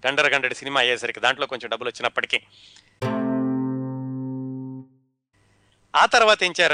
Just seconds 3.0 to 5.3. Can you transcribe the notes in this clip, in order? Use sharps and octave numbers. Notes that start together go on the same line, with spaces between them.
C3 A3